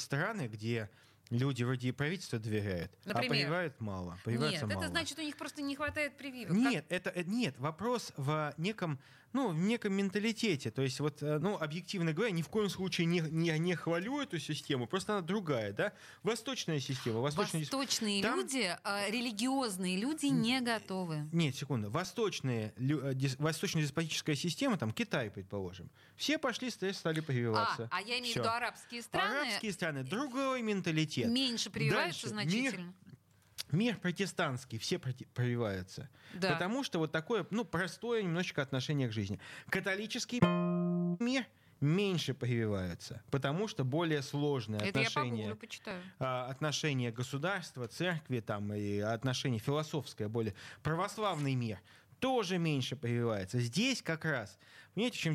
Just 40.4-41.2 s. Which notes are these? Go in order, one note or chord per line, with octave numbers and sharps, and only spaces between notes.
F3 D#5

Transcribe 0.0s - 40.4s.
страны, где Люди вроде и правительство доверяют, а Например? а прививают мало. Прививаются нет, мало. это значит, у них просто не хватает прививок. Нет, как... это, это нет. Вопрос в неком, ну, в неком менталитете. То есть, вот, э, ну, объективно говоря, ни в коем случае не, не, не хвалю эту систему, просто она другая, да? Восточная система. Восточная... Восточные Там... люди, э, религиозные люди не готовы. Нет, секунду. Восточные, э, восточно-деспотическая система, там, Китай, предположим. Все пошли, стали прививаться. А, а я имею в виду арабские страны. Арабские страны, другой менталитет. Меньше прививаются Дальше. значительно. Мир, мир протестантский, все прививаются. Да. Потому что вот такое, ну, простое немножечко отношение к жизни. Католический